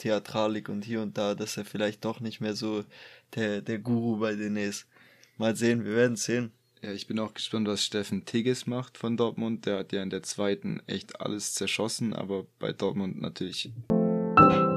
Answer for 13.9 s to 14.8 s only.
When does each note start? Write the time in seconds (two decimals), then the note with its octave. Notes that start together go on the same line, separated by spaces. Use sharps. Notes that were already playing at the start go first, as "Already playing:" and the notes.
Already playing: F3 A3 C4
14.37 E3 G3 C4 E6